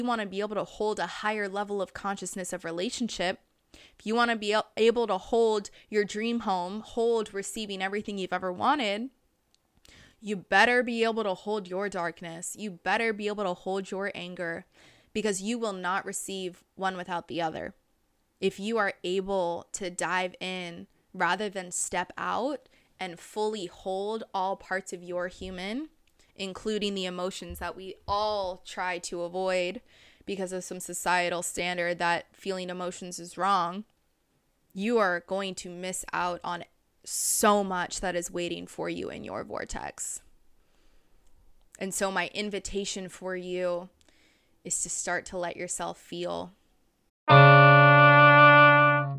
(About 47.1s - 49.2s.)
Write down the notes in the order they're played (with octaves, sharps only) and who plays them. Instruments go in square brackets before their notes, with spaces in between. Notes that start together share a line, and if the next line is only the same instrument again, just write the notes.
[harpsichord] C#3 [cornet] D4